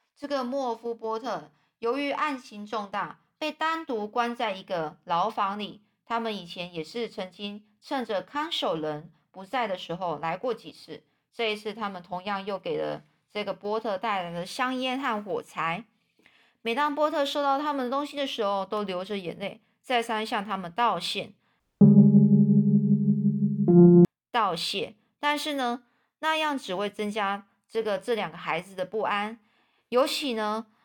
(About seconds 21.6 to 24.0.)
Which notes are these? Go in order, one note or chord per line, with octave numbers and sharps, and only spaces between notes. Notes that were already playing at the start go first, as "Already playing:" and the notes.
D3 G3 G#3 G#4
F3 F4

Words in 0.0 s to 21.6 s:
这个莫夫波特由于案情重大，被单独关在一个牢房里。他们以前也是曾经趁着看守人。不在的时候来过几次，这一次他们同样又给了这个波特带来了香烟和火柴。每当波特收到他们的东西的时候，都流着眼泪，再三向他们道歉